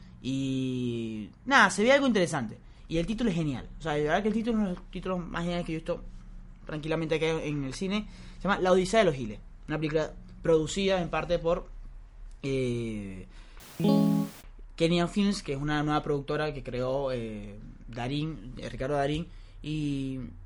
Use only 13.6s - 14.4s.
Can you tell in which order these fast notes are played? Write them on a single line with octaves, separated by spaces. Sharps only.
E3 G#3 C#4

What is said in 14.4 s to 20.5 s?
Kenya Films, que es una nueva productora que creó eh, Darín, eh, Ricardo Darín, y,